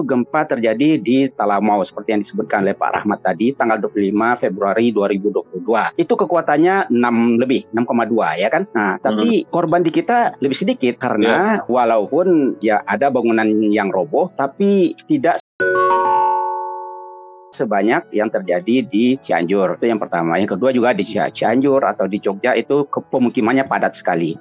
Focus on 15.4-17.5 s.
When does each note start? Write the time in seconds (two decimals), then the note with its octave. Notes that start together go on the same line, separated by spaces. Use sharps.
15.60 F#4 A#4 C#5 F#6
15.75 C#6
15.90 A#5
16.05 A5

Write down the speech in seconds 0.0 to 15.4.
gempa terjadi di Talamau seperti yang disebutkan oleh Pak Rahmat tadi tanggal 25 Februari 2022. Itu kekuatannya 6 lebih, 6,2 ya kan? Nah, tapi hmm. korban di kita lebih sedikit karena ya. walaupun ya ada bangunan yang roboh tapi tidak